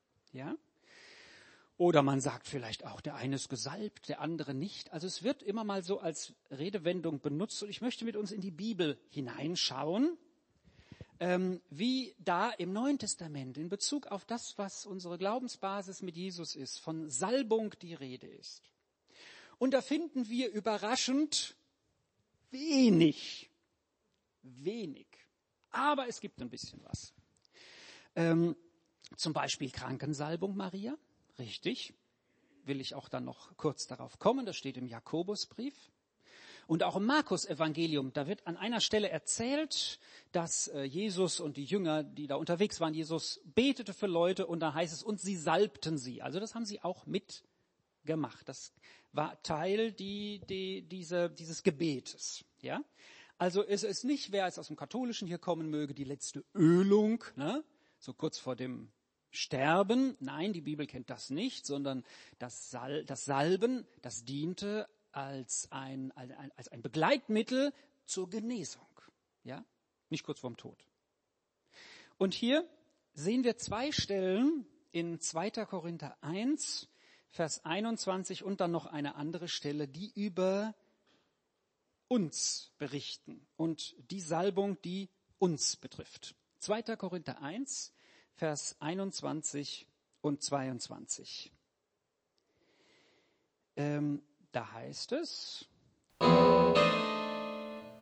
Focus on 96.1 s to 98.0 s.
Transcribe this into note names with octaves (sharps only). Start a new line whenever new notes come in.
A#1 E2 B3 C4 G#4
A3 D4 D#4 G#4 C5 D#5